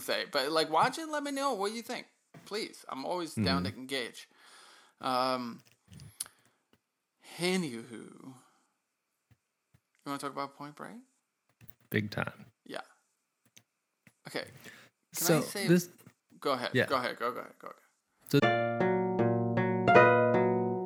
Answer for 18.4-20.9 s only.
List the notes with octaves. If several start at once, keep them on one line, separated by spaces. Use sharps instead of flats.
A#2 D5 F5
F#3
A#2
F#3
F5
A#2 B4 D#5
F#3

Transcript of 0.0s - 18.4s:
say, but like, watch it. Let me know what you think, please. I'm always mm-hmm. down to engage. Um. Anywho, you want to talk about Point Break? Big time. Yeah. Okay. Can so say, this. Go ahead. Yeah. Go ahead. Go, go ahead. Go ahead. So